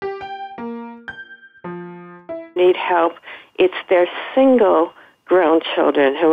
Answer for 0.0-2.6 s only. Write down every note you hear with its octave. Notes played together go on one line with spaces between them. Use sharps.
G4
G5
A#3
G6
F3
E4